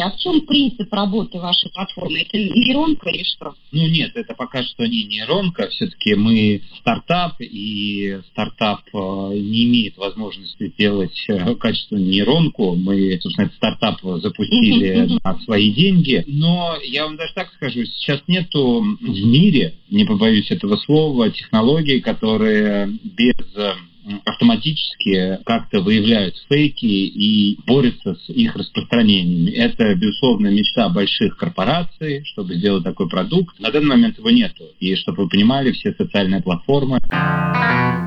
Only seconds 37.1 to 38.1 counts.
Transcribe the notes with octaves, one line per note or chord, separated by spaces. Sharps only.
F2 D3 F3
B3
A#3
B2 B3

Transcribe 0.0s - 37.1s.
а в чем принцип работы вашей платформы? Это нейронка или что? Ну нет, это пока что не нейронка, все-таки мы стартап, и стартап э, не имеет возможности сделать э, качественную нейронку. Мы, собственно, этот стартап запустили на свои деньги. Но я вам даже так скажу, сейчас нету в мире, не побоюсь этого слова, технологий, которые без автоматически как-то выявляют фейки и борются с их распространением. Это, безусловно, мечта больших корпораций, чтобы сделать такой продукт. На данный момент его нету. И чтобы вы понимали, все социальные платформы,